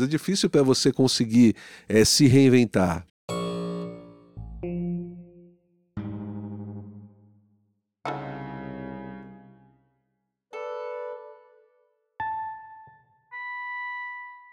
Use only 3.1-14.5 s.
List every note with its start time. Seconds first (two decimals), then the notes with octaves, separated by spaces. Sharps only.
3.29 A#1 C#6
4.37 A1
4.63 F3
5.97 G#2 G3
8.05 C2 C#3 D#4 F4 A4 F#5
10.53 A4 B4 D5
12.20 A5
13.33 B5